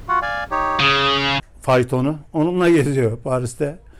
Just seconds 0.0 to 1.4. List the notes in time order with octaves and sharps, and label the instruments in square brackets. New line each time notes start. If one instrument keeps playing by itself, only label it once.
[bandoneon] F4 F#4 F#5
D5 F5 G#5
D#4 G4 C#5
[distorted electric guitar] C#3 [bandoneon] G#4